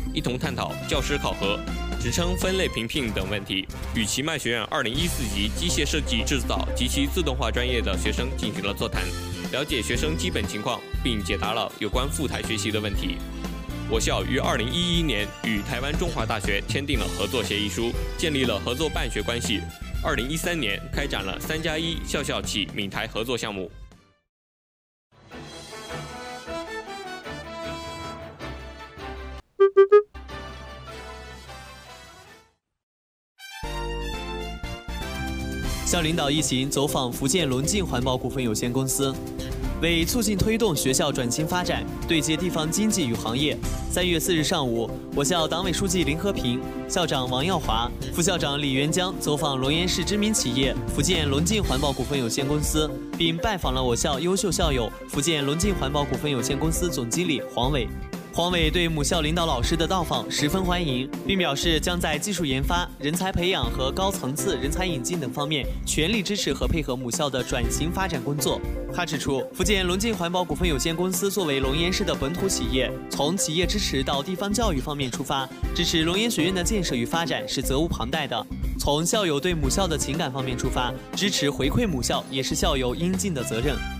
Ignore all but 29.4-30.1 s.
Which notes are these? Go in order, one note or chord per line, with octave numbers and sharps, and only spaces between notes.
G4
G4
G#4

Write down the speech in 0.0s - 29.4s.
一同探讨教师考核、职称分类评聘等问题，与奇迈学院二零一四级机械设计制造及其自动化专业的学生进行了座谈。了解学生基本情况，并解答了有关赴台学习的问题。我校于二零一一年与台湾中华大学签订了合作协议书，建立了合作办学关系。二零一三年开展了“三加一”校校企闽台合作项目。